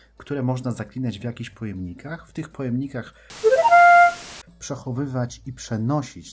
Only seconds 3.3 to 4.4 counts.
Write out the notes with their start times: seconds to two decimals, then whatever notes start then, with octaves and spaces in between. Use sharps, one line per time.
3.44 A4
3.50 C5
3.57 E5
3.63 A#5
3.70 F5